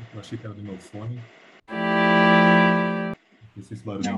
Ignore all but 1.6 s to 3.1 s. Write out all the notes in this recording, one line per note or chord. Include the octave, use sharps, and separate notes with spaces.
F3 A3 E4 G4 D5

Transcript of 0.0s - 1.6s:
Eu achei que era do meu fone.